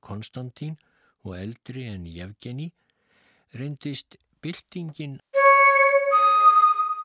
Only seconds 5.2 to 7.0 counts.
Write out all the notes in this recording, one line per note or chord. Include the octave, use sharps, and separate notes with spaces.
C#5
D#6